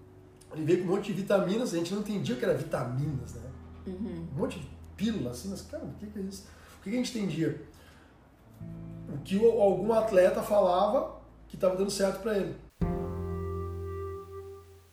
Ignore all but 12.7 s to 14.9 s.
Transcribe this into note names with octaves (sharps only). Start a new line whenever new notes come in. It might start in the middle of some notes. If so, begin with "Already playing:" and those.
F2 F3 G4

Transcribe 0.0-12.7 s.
Ele veio com um monte de vitaminas, a gente não entendia o que era vitaminas, né? Um monte de pílula, assim, mas, cara, o que é isso? O que a gente entendia? O que algum atleta falava que estava dando certo para ele.